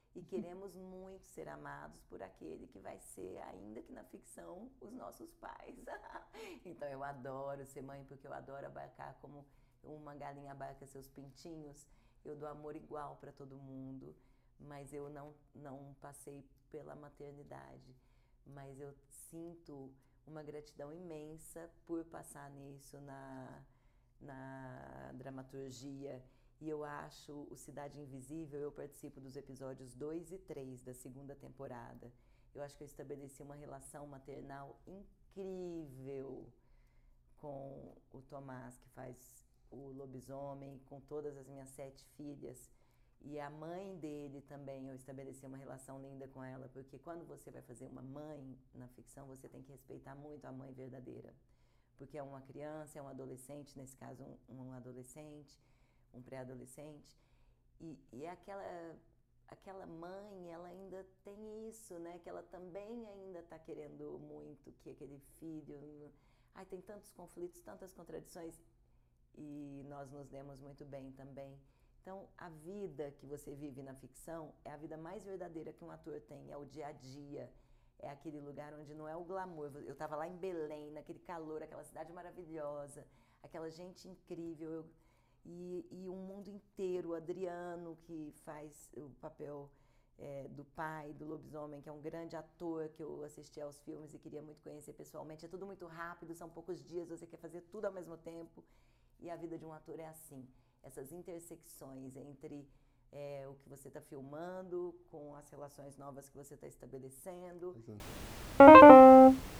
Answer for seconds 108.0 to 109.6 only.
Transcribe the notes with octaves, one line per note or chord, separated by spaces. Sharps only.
C#4
D#4
C5
D4
C4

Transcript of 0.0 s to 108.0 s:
e queremos muito ser amados por aquele que vai ser, ainda que na ficção, os nossos pais. então eu adoro ser mãe, porque eu adoro abarcar como uma galinha abarca seus pintinhos. Eu dou amor igual para todo mundo, mas eu não, não passei pela maternidade. Mas eu sinto uma gratidão imensa por passar nisso na, na dramaturgia. E eu acho o Cidade Invisível, eu participo dos episódios 2 e 3 da segunda temporada. Eu acho que eu estabeleci uma relação maternal incrível com o Tomás, que faz o lobisomem, com todas as minhas sete filhas. E a mãe dele também, eu estabeleci uma relação linda com ela, porque quando você vai fazer uma mãe na ficção, você tem que respeitar muito a mãe verdadeira. Porque é uma criança, é um adolescente, nesse caso, um, um adolescente, um pré-adolescente. E, e aquela, aquela mãe, ela ainda tem isso, né? Que ela também ainda está querendo muito que aquele filho. Ai, tem tantos conflitos, tantas contradições. E nós nos demos muito bem também. Então, a vida que você vive na ficção é a vida mais verdadeira que um ator tem, é o dia a dia. É aquele lugar onde não é o glamour. Eu estava lá em Belém, naquele calor, aquela cidade maravilhosa, aquela gente incrível. Eu, e, e um mundo inteiro. O Adriano, que faz o papel é, do pai, do lobisomem, que é um grande ator que eu assisti aos filmes e queria muito conhecer pessoalmente. É tudo muito rápido, são poucos dias, você quer fazer tudo ao mesmo tempo. E a vida de um ator é assim essas intersecções entre é, o que você está filmando, com as relações novas que você está estabelecendo,